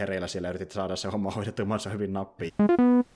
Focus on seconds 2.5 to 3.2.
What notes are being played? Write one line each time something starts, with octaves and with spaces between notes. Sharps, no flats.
G#3
F4
B3